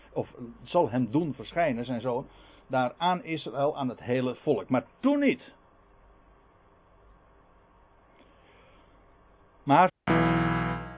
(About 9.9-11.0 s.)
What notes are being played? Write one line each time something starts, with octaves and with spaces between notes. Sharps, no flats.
B1 E3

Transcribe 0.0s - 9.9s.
of zal hem doen verschijnen, zijn zoon, daar aan Israël, aan het hele volk. Maar toen niet. Maar